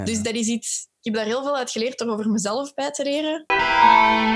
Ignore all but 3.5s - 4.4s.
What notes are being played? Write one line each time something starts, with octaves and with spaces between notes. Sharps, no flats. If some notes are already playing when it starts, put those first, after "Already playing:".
Already playing: E4 G4 B4
A#3
A3